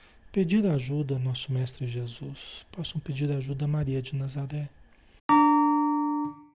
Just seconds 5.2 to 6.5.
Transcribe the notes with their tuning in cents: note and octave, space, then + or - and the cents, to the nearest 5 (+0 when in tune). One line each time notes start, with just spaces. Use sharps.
D4 +0 A#5 -20 D6 -35